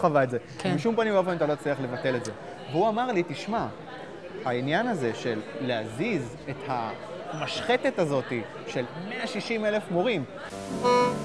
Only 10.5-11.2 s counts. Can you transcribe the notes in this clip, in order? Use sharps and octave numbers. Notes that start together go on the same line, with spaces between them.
G2
D3 F#3 A3
G2 B3
D3 F#3 A3